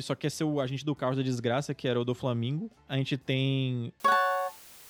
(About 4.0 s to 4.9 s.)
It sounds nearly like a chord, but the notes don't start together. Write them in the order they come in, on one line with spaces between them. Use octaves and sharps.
C#5 F#5 A5